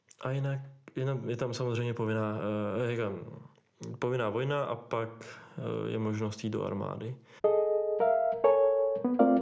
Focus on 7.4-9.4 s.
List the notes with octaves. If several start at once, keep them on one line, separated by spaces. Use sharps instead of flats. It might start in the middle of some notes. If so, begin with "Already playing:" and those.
G#4 A4 D#5
A#4 E5 F5
A4 A#4 C#5 G#5
B3
A3 C4 F4 A#4 D5 F5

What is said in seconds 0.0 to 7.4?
A jinak je tam, je tam samozřejmě povinná, uh, povinná vojna a pak uh, je možnost jít do armády.